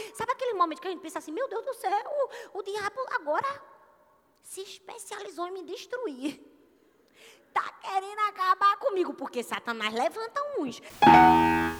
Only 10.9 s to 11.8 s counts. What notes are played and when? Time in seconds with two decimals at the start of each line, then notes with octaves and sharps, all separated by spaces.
11.02 E2 G#5
11.14 F#5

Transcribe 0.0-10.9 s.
Sabe aquele momento que a gente pensa assim: meu Deus do céu, o, o diabo agora se especializou em me destruir. Está querendo acabar comigo, porque Satanás levanta uns.